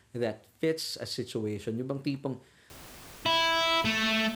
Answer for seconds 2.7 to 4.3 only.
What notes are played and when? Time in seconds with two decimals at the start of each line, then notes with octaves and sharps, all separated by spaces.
3.26 E4
3.85 A3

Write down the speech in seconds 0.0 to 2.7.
that fits a situation. Yung bang tipong,